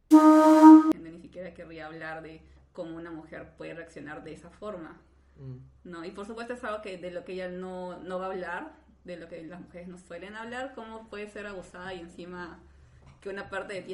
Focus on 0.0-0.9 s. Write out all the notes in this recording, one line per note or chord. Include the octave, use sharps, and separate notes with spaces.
D#4